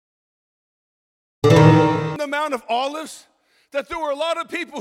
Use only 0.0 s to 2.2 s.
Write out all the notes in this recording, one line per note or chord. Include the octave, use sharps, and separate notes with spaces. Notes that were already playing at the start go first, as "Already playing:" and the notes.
D3
E3
D#3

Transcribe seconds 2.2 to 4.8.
the Mount of Olives, that there were a lot of people